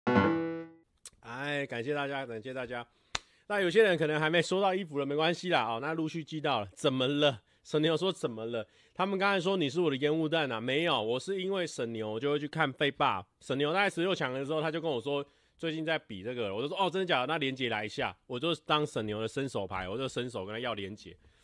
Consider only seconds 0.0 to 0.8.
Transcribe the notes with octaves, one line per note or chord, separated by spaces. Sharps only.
B2
G2
E3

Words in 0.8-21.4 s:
哎，感谢大家，感谢大家。那有些人可能还没收到衣服了，没关系啦，哦，那陆续寄到了。怎么了？沈牛说怎么了？他们刚才说你是我的烟雾弹啊？没有，我是因为沈牛，我就会去看废爸。沈牛在十六强的时候，他就跟我说最近在比这个，我就说哦，真的假的？那连杰来一下，我就当沈牛的伸手牌，我就伸手跟他要连杰，